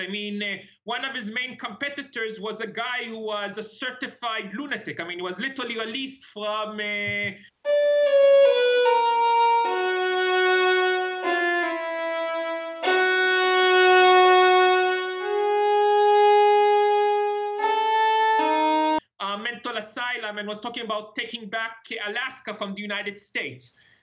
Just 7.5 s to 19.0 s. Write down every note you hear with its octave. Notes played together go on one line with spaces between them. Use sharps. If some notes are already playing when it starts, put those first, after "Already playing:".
D5
C#5
B4
A#4
F#4
F4
E4
F#4
G#4
A4
D#4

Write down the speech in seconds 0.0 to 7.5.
I mean, uh, one of his main competitors was a guy who was a certified lunatic. I mean, he was literally released from uh,